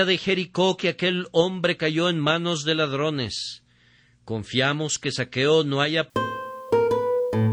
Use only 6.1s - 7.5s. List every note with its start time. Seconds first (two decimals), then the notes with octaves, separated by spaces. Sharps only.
6.16 C5
6.72 A#4
6.91 B4
7.33 A2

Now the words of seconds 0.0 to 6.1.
de Jericó que aquel hombre cayó en manos de ladrones. Confiamos que Saqueo no haya